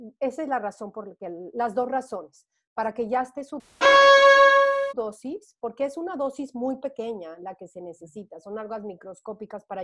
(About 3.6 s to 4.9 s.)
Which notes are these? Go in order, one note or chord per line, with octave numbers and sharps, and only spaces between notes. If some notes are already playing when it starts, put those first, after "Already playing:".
C#5